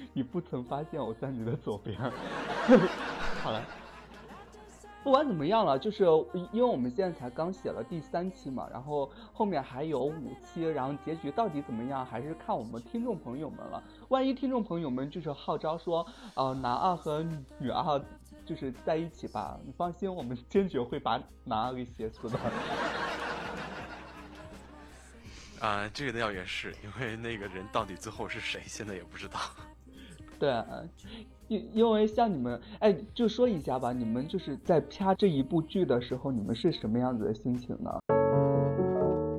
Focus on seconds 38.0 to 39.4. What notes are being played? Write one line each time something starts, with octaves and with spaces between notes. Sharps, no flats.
F#1 A4 C#5
C#3
F#1
F#3
D#5
D#2 A4 C#5